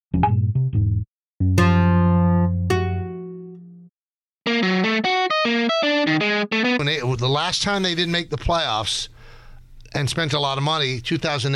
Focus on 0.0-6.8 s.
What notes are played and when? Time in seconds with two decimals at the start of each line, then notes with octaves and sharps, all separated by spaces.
0.14 E1 F3 C#4
0.27 G2 A#2
0.55 C3
0.73 E1 G#2
1.40 F#2
1.58 F3
2.70 F#4
4.47 A#3
4.63 F#3
4.84 A3
5.05 F#4
5.30 D#5
5.45 A#3
5.69 E5
5.83 D4
6.07 D#3
6.21 G#3
6.52 A3
6.64 B3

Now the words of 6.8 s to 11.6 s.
and eight. The last time they didn't make the playoffs and spent a lot of money, two thousand